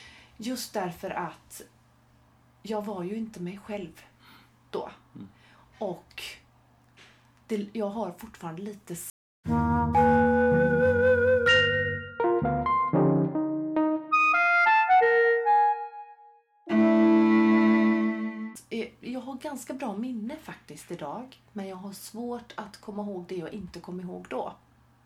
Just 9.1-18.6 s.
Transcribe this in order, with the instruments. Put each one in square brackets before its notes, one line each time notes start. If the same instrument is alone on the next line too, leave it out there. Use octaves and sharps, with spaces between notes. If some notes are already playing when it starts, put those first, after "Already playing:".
[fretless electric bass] G1 D#3 [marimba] E2 [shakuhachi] A#3
[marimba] A#3 [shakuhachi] B4 [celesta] G#5
[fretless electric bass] D#3 F#3 B3
F#2
[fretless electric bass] G1 [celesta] F6 A#6 F7
[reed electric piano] F4 A#4
D2 B3 F5
C6
D3 F3 C#4 D#4 G4
D#4
D#4
[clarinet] D#6
F5
A5
F#5
A#4
G#5
[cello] A3 [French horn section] D4 E4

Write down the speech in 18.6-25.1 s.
eh, Jag har ganska bra minne faktiskt idag. Men jag har svårt att komma ihåg det jag inte kom ihåg då.